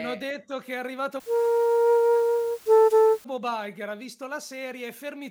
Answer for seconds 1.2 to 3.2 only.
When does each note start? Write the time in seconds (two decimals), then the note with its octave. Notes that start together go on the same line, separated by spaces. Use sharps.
1.28 A#4
2.68 A4
2.91 A4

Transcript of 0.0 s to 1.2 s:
Hanno detto che è arrivato